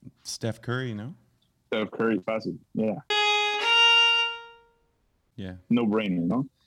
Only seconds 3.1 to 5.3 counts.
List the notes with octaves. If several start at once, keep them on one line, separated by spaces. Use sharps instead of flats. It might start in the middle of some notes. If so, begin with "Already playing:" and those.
Already playing: G#4
A#4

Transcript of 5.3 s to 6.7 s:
Yeah. No brainer, ¿no?